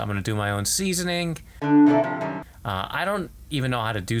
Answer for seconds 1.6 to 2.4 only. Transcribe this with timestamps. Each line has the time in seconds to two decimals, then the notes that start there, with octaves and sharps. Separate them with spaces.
1.62 D3 D4
1.86 C3 D#3 A#3 E4 A4 D5
2.04 A2 C3 F3
2.21 F#2 D#3 G3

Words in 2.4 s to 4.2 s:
Uh, I don't even know how to do.